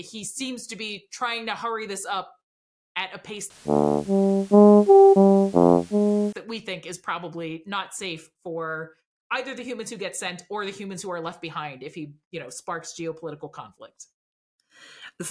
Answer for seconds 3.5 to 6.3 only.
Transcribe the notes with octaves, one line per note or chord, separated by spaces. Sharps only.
D2
G3
G#3
G4
G3
F2
G#3